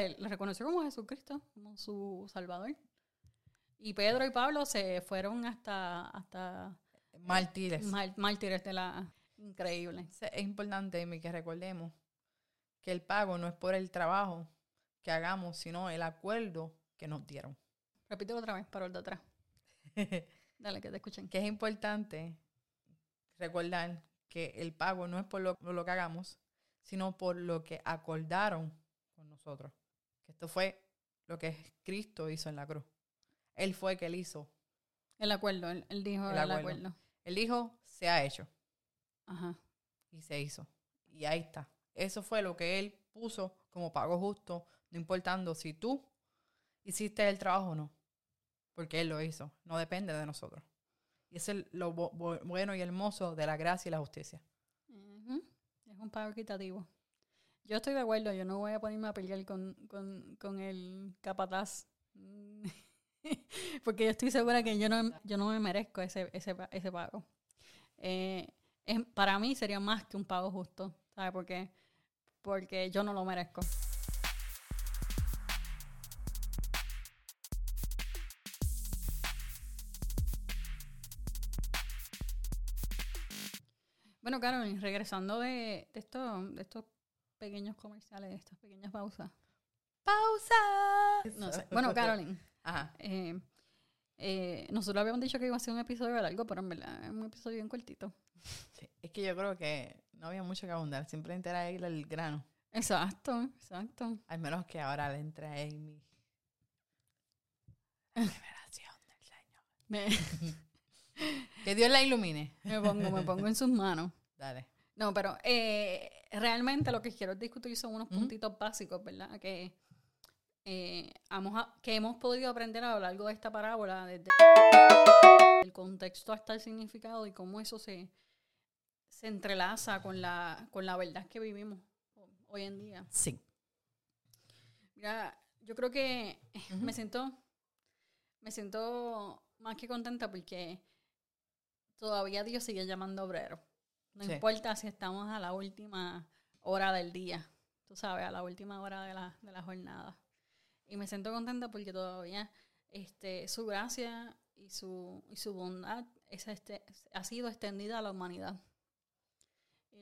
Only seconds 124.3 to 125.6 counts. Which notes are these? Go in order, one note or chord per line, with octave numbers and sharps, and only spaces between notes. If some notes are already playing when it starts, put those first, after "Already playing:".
Already playing: C#5
E4
A4
D#4 F#5
B4 E5
D#5 E5
F#4
F#4